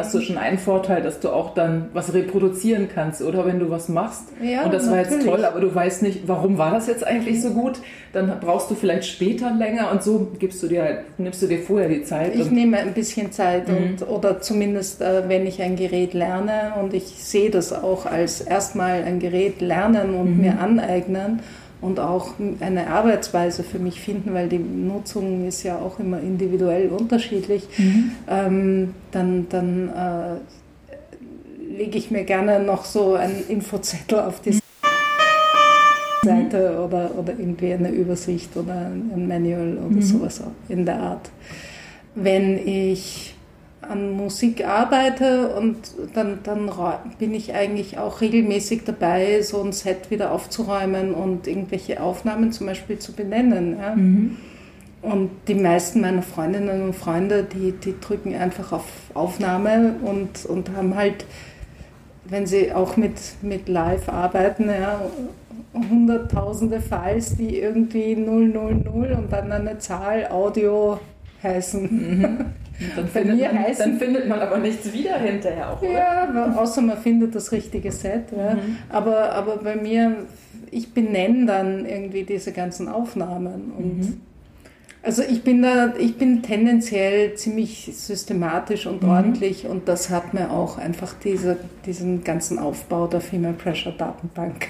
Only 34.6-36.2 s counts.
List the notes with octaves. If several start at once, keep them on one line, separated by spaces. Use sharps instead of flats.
D5
D#5
D5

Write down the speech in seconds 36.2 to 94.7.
Seite oder, oder irgendwie eine Übersicht oder ein Manual oder mhm. sowas in der Art. Wenn ich an Musik arbeite und dann, dann bin ich eigentlich auch regelmäßig dabei, so ein Set wieder aufzuräumen und irgendwelche Aufnahmen zum Beispiel zu benennen. Ja? Mhm. Und die meisten meiner Freundinnen und Freunde, die, die drücken einfach auf Aufnahme und, und haben halt, wenn sie auch mit, mit Live arbeiten, ja, hunderttausende Files, die irgendwie 000 und dann eine Zahl Audio heißen. Mhm. Dann findet, man, heißen, dann findet man aber nichts wieder hinterher auch, oder? Ja, außer man findet das richtige Set. Ja. Mhm. Aber, aber bei mir, ich benenne dann irgendwie diese ganzen Aufnahmen und mhm. Also ich bin da, ich bin tendenziell ziemlich systematisch und mhm. ordentlich und das hat mir auch einfach diese, diesen ganzen Aufbau der Female Pressure Datenbank